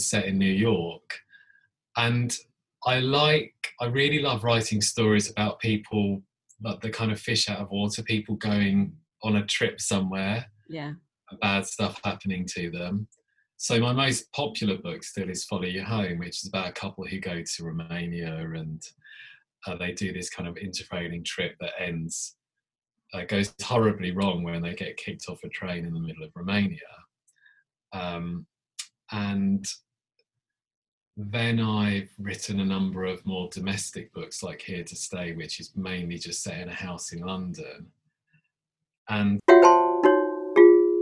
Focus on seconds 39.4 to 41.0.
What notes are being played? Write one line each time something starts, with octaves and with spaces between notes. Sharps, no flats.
F4 F#4 C#5 E5 F#5 G5
C5 G5 A5 C6
D#4 F#4 C#5
F4 G#4